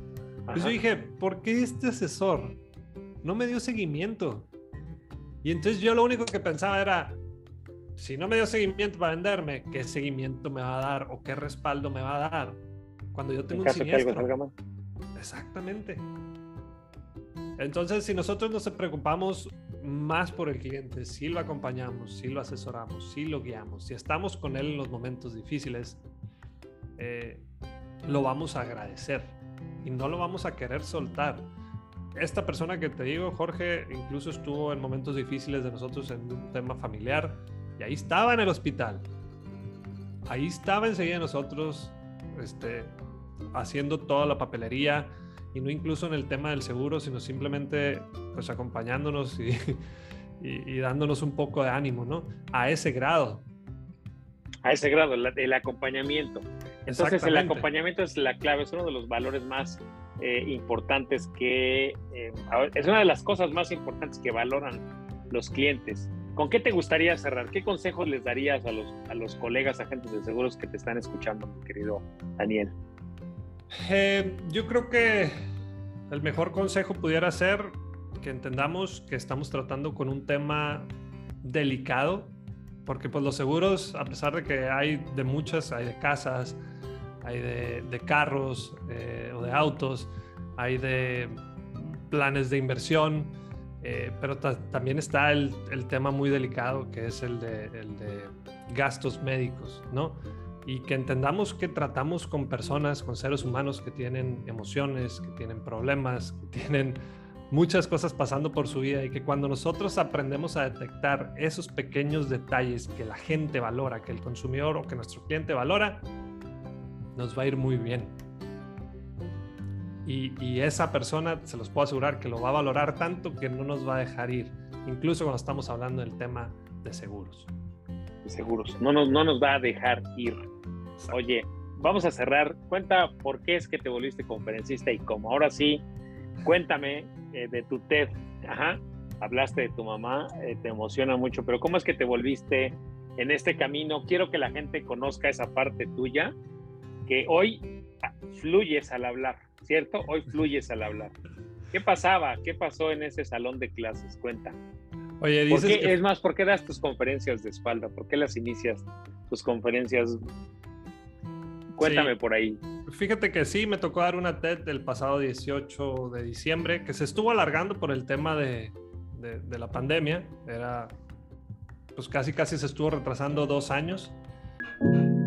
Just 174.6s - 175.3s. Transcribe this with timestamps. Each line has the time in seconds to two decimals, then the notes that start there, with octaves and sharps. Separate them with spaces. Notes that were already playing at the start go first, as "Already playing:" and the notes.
Already playing: G#6
174.81 C#3 F3 A#3 C#4